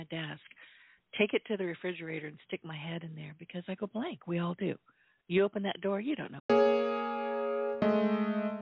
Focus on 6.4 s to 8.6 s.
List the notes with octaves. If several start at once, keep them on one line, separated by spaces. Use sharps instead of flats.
A#3 G#4 C#5
G#3 A3 D#5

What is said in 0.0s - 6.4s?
desk, take it to the refrigerator and stick my head in there because I go blank. We all do. You open that door, you don't know